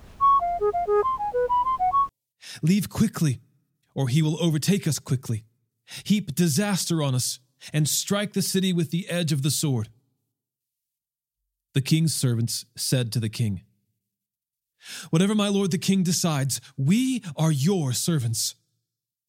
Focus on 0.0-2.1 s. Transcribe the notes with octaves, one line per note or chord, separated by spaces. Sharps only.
C#6
F5
G#4
F5
G#4
C6
G#5
B4
B5
C6
F#5
C#6